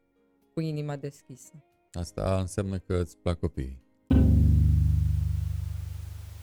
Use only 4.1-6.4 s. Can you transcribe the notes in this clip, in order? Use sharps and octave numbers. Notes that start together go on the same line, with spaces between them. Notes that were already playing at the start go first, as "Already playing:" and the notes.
G1 D2 C4